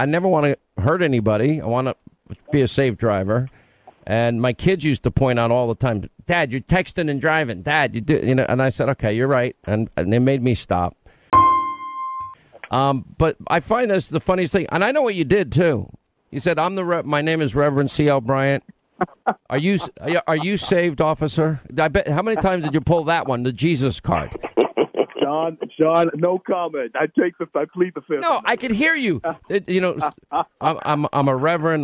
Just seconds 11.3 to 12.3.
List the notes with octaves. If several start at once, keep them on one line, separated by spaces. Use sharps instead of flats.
C6